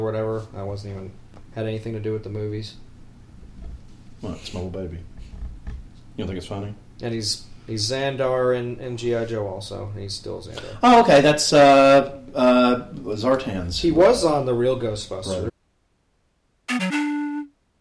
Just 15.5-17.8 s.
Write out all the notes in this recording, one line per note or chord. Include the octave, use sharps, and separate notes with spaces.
B3
F#3
D4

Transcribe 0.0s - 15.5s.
or whatever. That wasn't even had anything to do with the movies. Well, it's my little baby. You don't think it's funny? And he's he's Zartan in, in GI Joe also. And he's still Zartan. Oh, okay. That's uh, uh, Zartan's. He was on the real Ghostbusters, Brother.